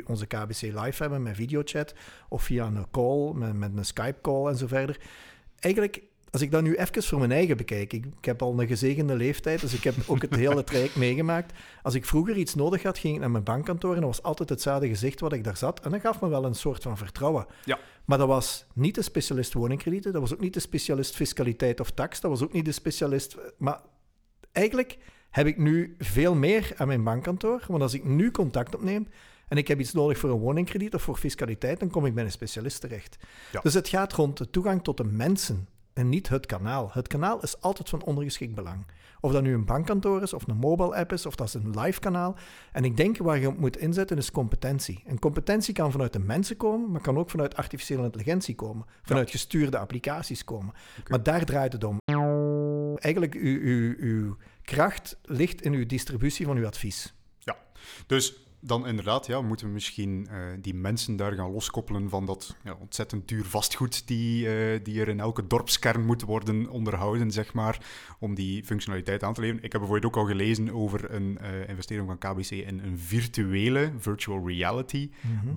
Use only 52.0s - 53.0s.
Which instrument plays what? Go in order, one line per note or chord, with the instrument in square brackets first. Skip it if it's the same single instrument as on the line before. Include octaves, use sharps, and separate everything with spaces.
[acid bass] D3